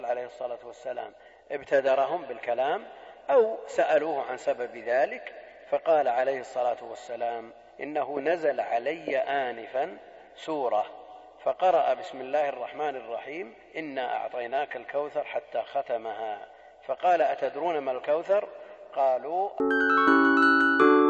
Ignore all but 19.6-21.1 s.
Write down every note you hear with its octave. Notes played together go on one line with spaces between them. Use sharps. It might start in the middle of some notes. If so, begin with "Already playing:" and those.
Already playing: C#4 F#4 A4
G6
F#6
E6
C#6
C#4 E4 G4 F#6
F#6
E6
F#6
F#6
D4 F#4 A4 D6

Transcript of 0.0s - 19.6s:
عليه الصلاة والسلام ابتدرهم بالكلام أو سألوه عن سبب ذلك فقال عليه الصلاة والسلام إنه نزل علي آنفا سورة فقرأ بسم الله الرحمن الرحيم إنا أعطيناك الكوثر حتى ختمها فقال أتدرون ما الكوثر؟ قالوا